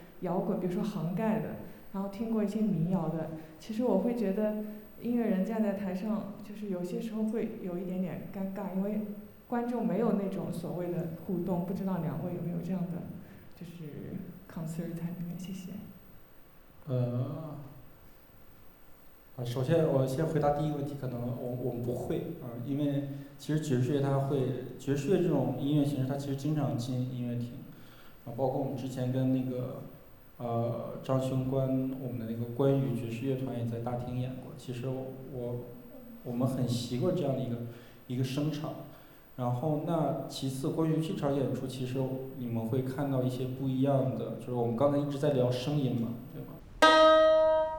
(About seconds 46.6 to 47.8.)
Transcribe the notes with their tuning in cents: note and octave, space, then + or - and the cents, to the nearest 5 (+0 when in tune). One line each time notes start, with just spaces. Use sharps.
D#4 +25